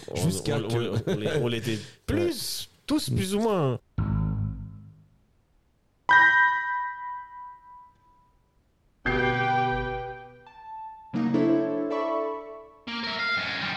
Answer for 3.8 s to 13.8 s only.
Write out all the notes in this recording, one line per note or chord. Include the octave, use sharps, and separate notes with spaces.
G#1
B5 G6 A#6
G1 B2 G4 B4 G5 G6 C7
A5
C#3 F#3 A#3 D#4
D4 E4 A4 C5 C#5 E5
A4 D5 E5 B5 C#6
A#3
A#4 E5
F5
F#2 G#3
D#3 G3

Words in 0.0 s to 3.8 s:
Jusqu'à on, que- on- on l'est- on l'était plus, tous plus ou moins.